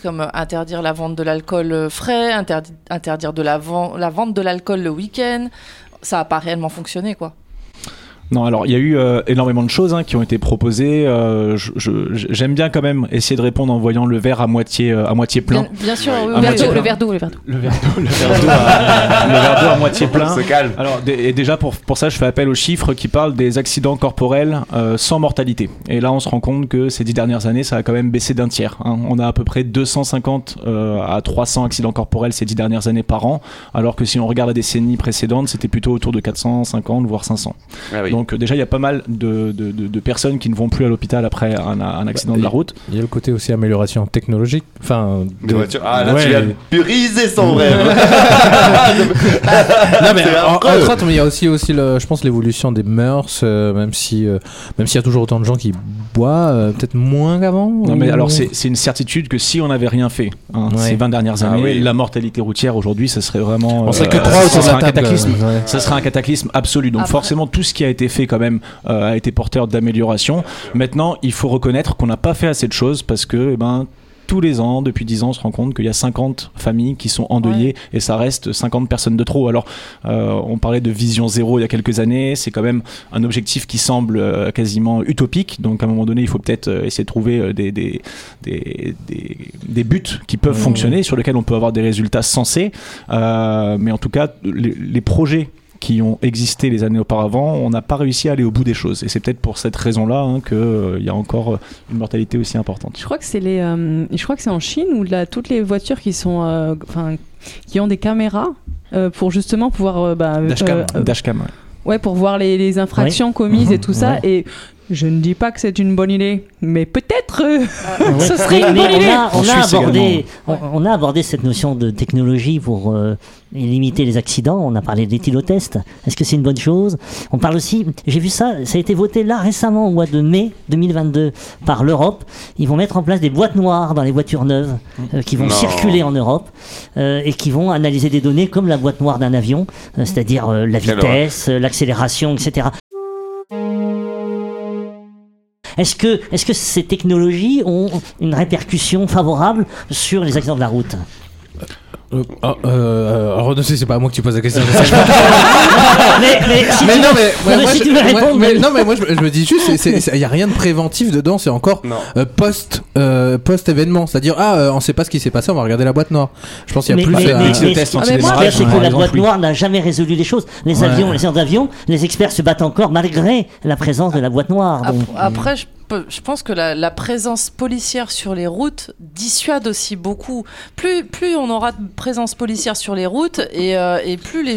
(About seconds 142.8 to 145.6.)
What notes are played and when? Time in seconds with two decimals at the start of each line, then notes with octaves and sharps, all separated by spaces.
142.92 G4
143.51 G#3 A#4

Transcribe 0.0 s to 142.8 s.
comme interdire la vente de l'alcool frais, interdi- interdire de la, la vente de l'alcool le week-end, ça a pas réellement fonctionné, quoi. Non, alors il y a eu euh, énormément de choses hein, qui ont été proposées. euh, je- je- J'aime bien quand même essayer de répondre en voyant le verre à moitié, euh, à moitié plein. Bien, bien sûr, oui, le verre d'eau, le verre d'eau, le verre d'eau. Le verre d'eau, le verre d'eau à, à moitié plein. Se calme. Alors, et déjà pour, pour ça, je fais appel aux chiffres qui parlent des accidents corporels euh, sans mortalité. Et là, on se rend compte que ces dix dernières années, ça a quand même baissé d'un tiers. hein. On a à peu près 250 euh, à 300 accidents corporels ces dix dernières années par an, alors que si on regarde la décennie précédente, c'était plutôt autour de 450 voire 500. Ah oui. Donc déjà, il y a pas mal de, de- de- de personnes qui ne vont plus à l'hôpital après un, un accident de la route. Il y a le côté aussi amélioration technologique. Enfin, Des voitures. Ah là, Ouais. tu viens de son rêve. Non, mais en- entre autres, mais il y a aussi, aussi le, je pense, l'évolution des mœurs, euh, même si, euh, même s'il y a toujours autant de gens qui boivent, euh, peut-être moins qu'avant. Non mais alors c'est c'est une certitude que si on n'avait rien fait hein, Ouais. ces 20 dernières Ah années, oui. la mortalité routière aujourd'hui, ça serait vraiment On serait euh, que trois ça de serait un cataclysme. ouais. Ça serait un cataclysme absolu. Donc Après- forcément, tout ce qui a été fait quand même euh, a été porteur d'amélioration. Maintenant, il faut reconnaître qu'on n'a pas fait assez de choses parce que, eh ben, tous les ans, depuis 10 ans, on se rend compte qu'il y a 50 familles qui sont endeuillées et ça reste 50 personnes de trop. Alors, euh, on parlait de vision zéro il y a quelques années, c'est quand même un objectif qui semble euh, quasiment utopique. Donc, à un moment donné, il faut peut-être euh, essayer de trouver des, des, des, des, des buts qui peuvent fonctionner, sur lesquels on peut avoir des résultats sensés. Euh, mais en tout cas, les, les projets qui ont existé les années auparavant, on n'a pas réussi à aller au bout des choses. Et c'est peut-être pour cette raison-là hein, qu'il y a encore euh, une mortalité aussi importante. Je crois que c'est les, euh, je crois que c'est en Chine où là, toutes les voitures qui sont, euh, enfin, qui ont des caméras euh, pour justement pouvoir, euh, bah, Dashcam. euh, Dashcam. ouais. ouais, pour voir les, les infractions commises et tout ça. Et je ne dis pas que c'est une bonne idée, mais peut-être euh, ce serait une bonne on idée. a, on a abordé, on, on a abordé cette notion de technologie pour euh, limiter les accidents. On a parlé d'éthylotest. Est-ce que c'est une bonne chose? On parle aussi, j'ai vu ça, ça a été voté là récemment au mois de mai 2022 par l'Europe. Ils vont mettre en place des boîtes noires dans les voitures neuves euh, qui vont Non. circuler en Europe euh, et qui vont analyser des données comme la boîte noire d'un avion, euh, c'est-à-dire euh, la vitesse, l'accélération, etc.